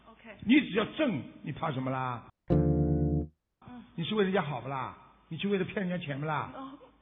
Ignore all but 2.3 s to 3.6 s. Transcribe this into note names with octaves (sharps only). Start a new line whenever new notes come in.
D#2 D3 F3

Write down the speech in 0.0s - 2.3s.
OK。你只要正，你怕什么啦？